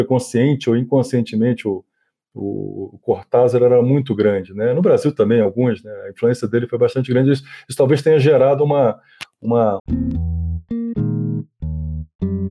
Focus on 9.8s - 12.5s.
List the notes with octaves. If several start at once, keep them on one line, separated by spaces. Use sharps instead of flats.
E1 E2 A#3 C4
E2
A#3
A#2 D#3 G#3
D#2
F#2 G3